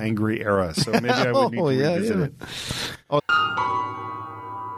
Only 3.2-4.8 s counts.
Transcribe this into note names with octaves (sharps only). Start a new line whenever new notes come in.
D#6 F6
B5 C#6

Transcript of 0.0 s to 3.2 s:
angry era, so maybe I would need Oh, to yeah, revisit yeah. it. Oh,